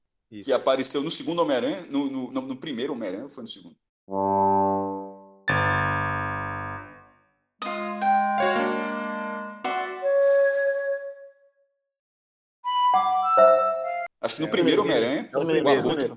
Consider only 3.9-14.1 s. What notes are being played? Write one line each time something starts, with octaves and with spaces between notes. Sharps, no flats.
G2
G1 A6
G#3 F4 D#6
G5
F#4 C#5 F5
A#3 D4
F#4 D5 E5 C6
C#5
B5
F#5 D6
E6
C5 E5
F5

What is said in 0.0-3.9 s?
Isso. que apareceu no segundo Homem-Aranha, no, no, no- no primeiro Homem-Aranha, foi no segundo?